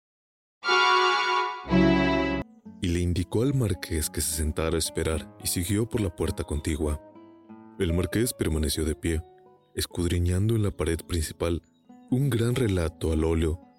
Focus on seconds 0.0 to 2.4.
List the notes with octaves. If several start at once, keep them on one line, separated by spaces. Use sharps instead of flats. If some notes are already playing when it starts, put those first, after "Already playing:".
F#4 G#4 B5 C#6 D6 F6
C2 C#3 F#3 E4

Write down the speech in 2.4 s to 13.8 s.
y le indicó al marqués que se sentara a esperar y siguió por la puerta contigua. El marqués permaneció de pie, escudriñando en la pared principal un gran relato al óleo